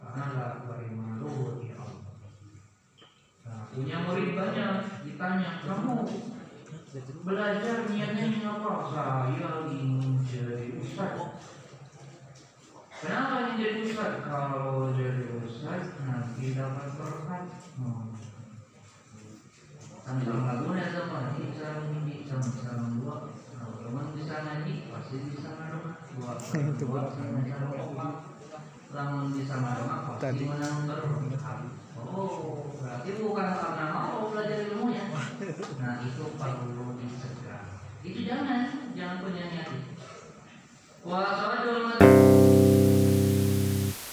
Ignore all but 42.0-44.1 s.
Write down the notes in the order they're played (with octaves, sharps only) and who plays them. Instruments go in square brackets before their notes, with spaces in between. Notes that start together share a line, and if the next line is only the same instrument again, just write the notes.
[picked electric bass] G2 C3